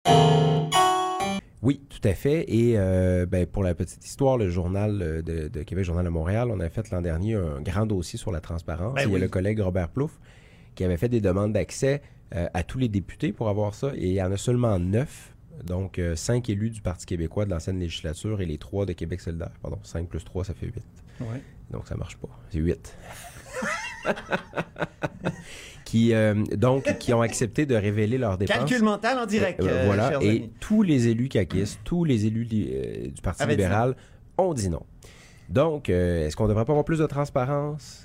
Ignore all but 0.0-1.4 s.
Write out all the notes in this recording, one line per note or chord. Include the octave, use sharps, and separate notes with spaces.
A#1 F2 C3 D#3 F3
E4 F#4 G#5 A#5 B5 C#6
G3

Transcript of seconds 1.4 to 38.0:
Oui, tout à fait. Et euh, ben, pour la petite histoire, le journal de, de Québec, Journal de Montréal, on a fait l'an dernier un grand dossier sur la transparence. Ben il y a le collègue Robert Plouffe qui avait fait des demandes d'accès euh, à tous les députés pour avoir ça. Et il y en a seulement neuf Donc, euh, cinq élus du Parti québécois de l'ancienne législature et les trois de Québec solidaire. Pardon, 5 plus 3, ça fait 8. Ouais. Donc, ça marche pas. C'est 8. qui, euh, donc, qui ont accepté de révéler leurs dépenses. Calcul mental en direct. Euh, voilà. chers Et amis. tous les élus caquistes, tous les élus du Parti dit libéral ont dit non. Donc, est-ce qu'on devrait pas avoir plus de transparence?